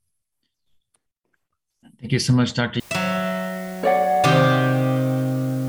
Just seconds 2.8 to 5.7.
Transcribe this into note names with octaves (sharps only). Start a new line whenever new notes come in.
F#3 E5
C#5 D5 F#5
C3 D#3 G4